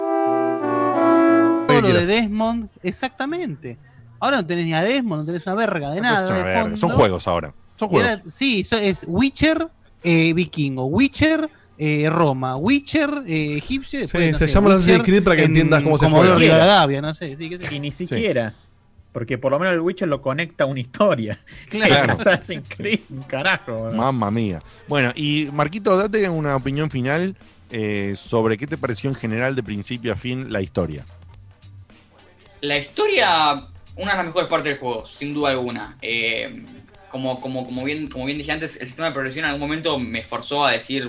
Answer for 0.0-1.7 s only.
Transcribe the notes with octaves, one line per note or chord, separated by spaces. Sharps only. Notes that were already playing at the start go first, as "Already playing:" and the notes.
Already playing: E4 G4
B2
A#2 D4 F#4
B2 C#4 E4
A#2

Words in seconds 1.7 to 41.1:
todo lo que de. Desmond, exactamente. Ahora no tenés ni a Desmond, no tenés una verga de nada. es una de verga. fondo. Son juegos ahora. Son juegos. Era- sí, es Witcher, eh, vikingo, Witcher, eh, Roma, Witcher, eh, egipcio. después, Sí, no se sé, llama Witcher Assassin's Creed para que en entiendas cómo se juega. Rivadavia, no sé, sí, sé yo. Y ni siquiera. Porque por lo menos el Witcher lo conecta a una historia. Claro. Assassin's Creed, carajo. Mamma mía. Bueno, y Marquito, date una opinión final eh, sobre qué te pareció en general de principio a fin la historia. La historia, una de las mejores partes del juego, sin duda alguna. Eh, como, como, como, bien, como bien dije antes, el sistema de progresión en algún momento me forzó a decir,